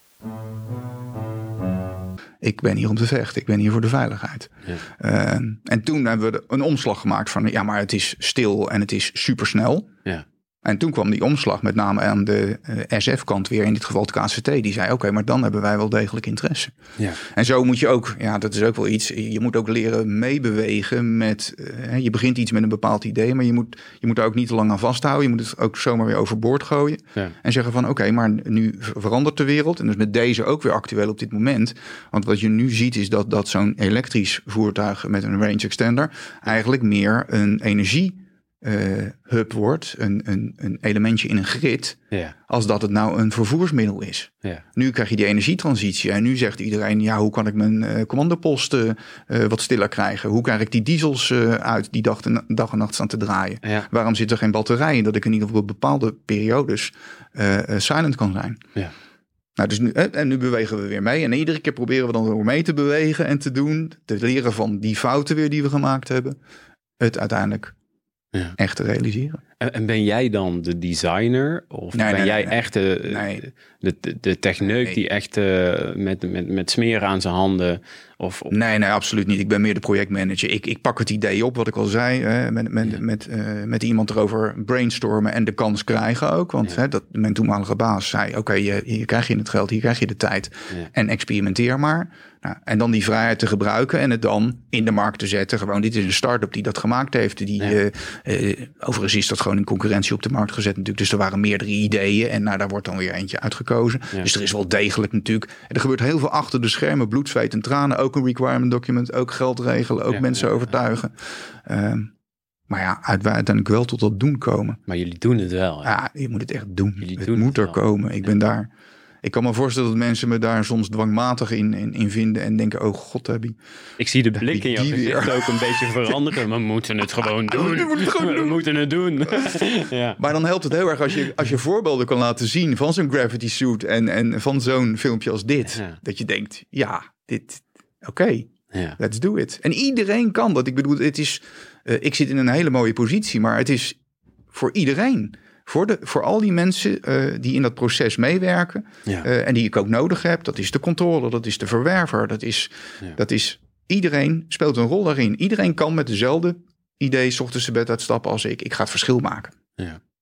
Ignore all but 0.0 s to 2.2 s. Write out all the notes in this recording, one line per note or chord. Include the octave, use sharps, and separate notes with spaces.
A2
B2
A2
F#2